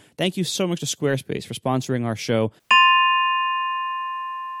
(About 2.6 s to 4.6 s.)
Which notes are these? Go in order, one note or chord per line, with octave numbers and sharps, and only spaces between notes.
C6 A6 D#7 F7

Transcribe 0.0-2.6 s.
Thank you so much to Squarespace for sponsoring our show.